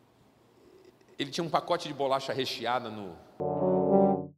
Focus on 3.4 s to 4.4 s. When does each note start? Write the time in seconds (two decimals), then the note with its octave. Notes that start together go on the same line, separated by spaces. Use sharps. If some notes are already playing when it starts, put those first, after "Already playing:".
Already playing: F#2 D3
3.60 F#3
3.90 G3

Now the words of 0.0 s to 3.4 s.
Ele tinha um pacote de bolacha recheada no,